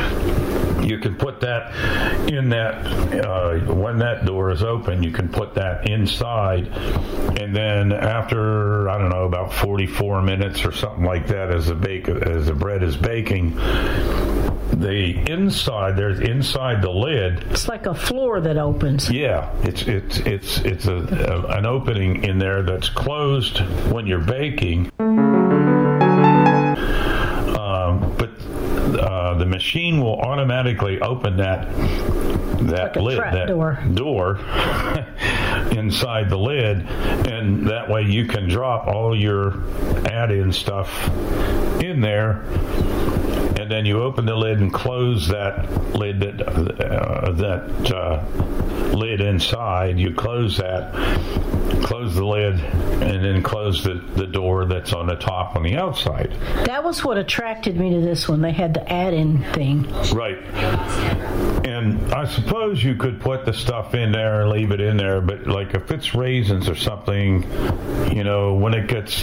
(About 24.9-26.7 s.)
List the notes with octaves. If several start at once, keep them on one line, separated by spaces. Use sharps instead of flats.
A3
C#3
F#3
D3
B3
D3
F#3 G#5
D3
A5
B3
G#5
D3